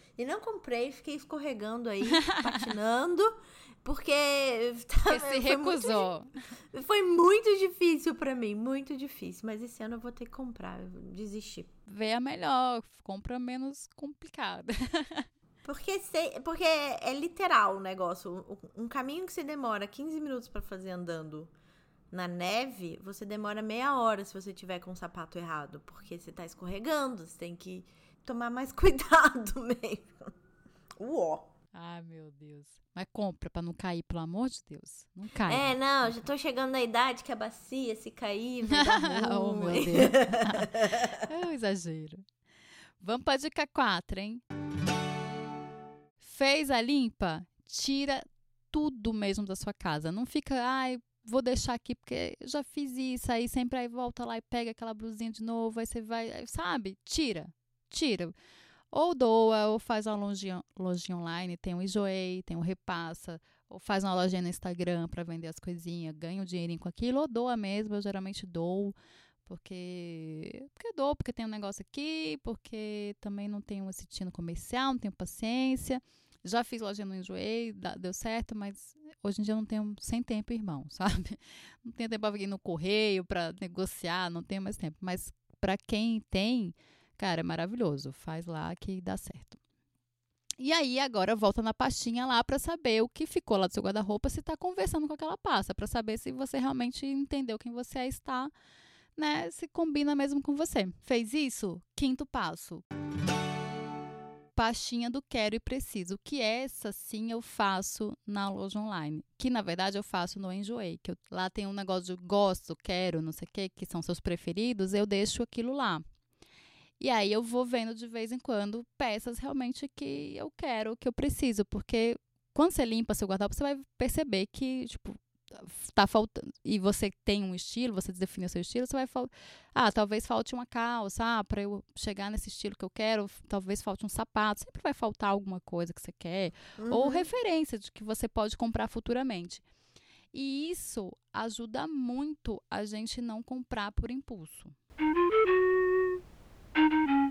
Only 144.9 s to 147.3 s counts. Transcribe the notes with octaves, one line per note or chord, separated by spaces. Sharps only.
D#4
F4
A4
F#4
D#4
D#4
C#4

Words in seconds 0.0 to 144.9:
e não comprei, fiquei escorregando aí, patinando, porque Você se recusou. Muito, foi muito difícil para mim, muito difícil, mas esse ano eu vou ter que comprar, desistir. Vê a melhor, compra menos complicada. Porque, se, porque é, literal o negócio. Um caminho que você demora 15 minutos para fazer andando na neve, você demora meia hora se você tiver com o sapato errado. Porque você tá escorregando, você tem que tomar mais cuidado mesmo. Uó. Ai, meu Deus. Mas compra pra não cair, pelo amor de Deus. Não cai. É, não, já tô chegando na idade que a bacia, se cair, vai dar oh, meu Deus. é um exagero. Vamos pra dica 4, hein? Fez a limpa? Tira tudo mesmo da sua casa. Não fica, ai, vou deixar aqui porque já fiz isso, aí sempre aí volta lá e pega aquela blusinha de novo, aí você vai, sabe? Tira, tira. Ou doa, ou faz uma lojinha, lojinha online, tem o Enjoei, tem o Repassa, ou faz uma lojinha no Instagram para vender as coisinhas, ganha um dinheirinho com aquilo, ou doa mesmo, eu geralmente dou, porque, porque dou, porque tem um negócio aqui, porque também não tenho esse tino comercial, não tenho paciência. Já fiz loja no Enjoei, deu certo, mas hoje em dia eu não tenho sem tempo, irmão, sabe? Não tenho tempo para vir no correio, para negociar, não tenho mais tempo. Mas para quem tem, cara, é maravilhoso. Faz lá que dá certo. E aí, agora volta na pastinha lá para saber o que ficou lá do seu guarda-roupa, se está conversando com aquela pasta, para saber se você realmente entendeu quem você está, né? Se combina mesmo com você. Fez isso? Quinto passo pastinha do quero e preciso, que essa sim eu faço na loja online, que na verdade eu faço no Enjoei, que eu, lá tem um negócio de gosto, quero, não sei o que, que são seus preferidos, eu deixo aquilo lá. E aí eu vou vendo de vez em quando peças realmente que eu quero, que eu preciso, porque quando você limpa seu guarda-roupa, você vai perceber que, tipo, tá faltando e você tem um estilo, você define o seu estilo, você vai falar, ah, talvez falte uma calça, ah, para eu chegar nesse estilo que eu quero, talvez falte um sapato, sempre vai faltar alguma coisa que você quer, uhum. ou referência de que você pode comprar futuramente. E isso ajuda muito a gente não comprar por impulso.